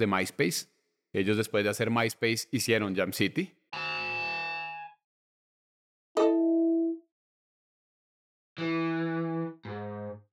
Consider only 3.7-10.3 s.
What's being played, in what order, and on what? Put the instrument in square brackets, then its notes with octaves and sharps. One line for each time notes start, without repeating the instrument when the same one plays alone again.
[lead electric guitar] G#5 B5
[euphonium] E4 [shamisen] A4 D#5
[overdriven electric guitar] E3
G#2